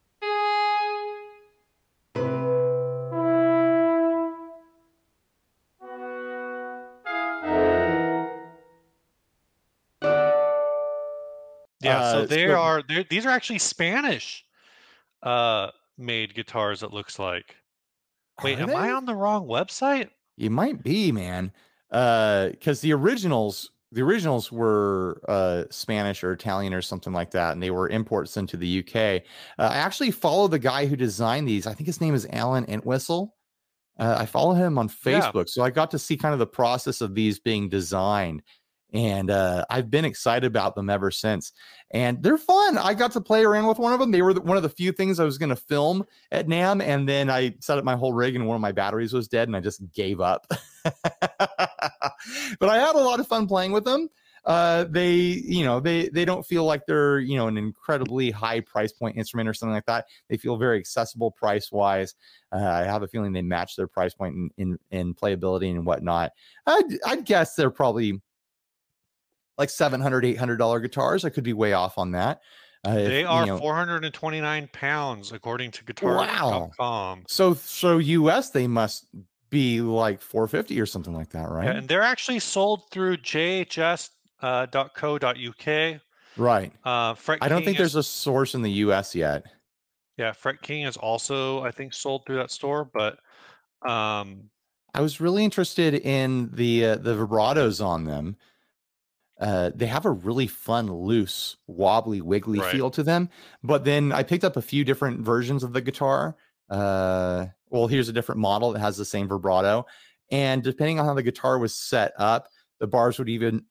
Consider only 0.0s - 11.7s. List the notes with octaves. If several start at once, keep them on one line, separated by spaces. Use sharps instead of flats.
G#4
C3 B4
E4
B3 F#4
E4 G#4 F5
F2 D#4 A#4 E5 F#5 A#5
E3
A4 D5 F#5